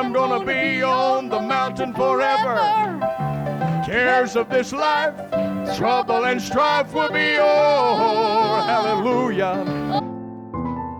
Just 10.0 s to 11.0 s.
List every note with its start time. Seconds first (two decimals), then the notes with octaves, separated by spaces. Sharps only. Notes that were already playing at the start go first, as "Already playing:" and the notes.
Already playing: A2 F3 C4 A5
10.53 E2 C3 E3 B3 C6
10.65 B5
10.76 A5